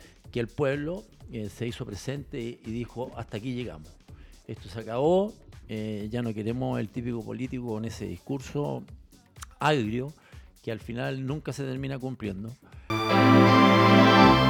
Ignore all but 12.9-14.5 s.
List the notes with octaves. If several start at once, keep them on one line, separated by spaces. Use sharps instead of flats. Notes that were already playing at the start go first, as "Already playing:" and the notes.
Already playing: A2 D6
G3 C4 E4
A2 C6
G3 C4 E4
E5
G5
A5
C2 C6